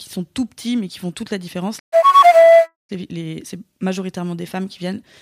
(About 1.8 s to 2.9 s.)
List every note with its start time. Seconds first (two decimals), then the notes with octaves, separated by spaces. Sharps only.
1.94 E5
2.04 C#6
2.14 C#6
2.24 F5
2.34 E5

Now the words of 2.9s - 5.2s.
Les, les, c'est majoritairement des femmes qui viennent.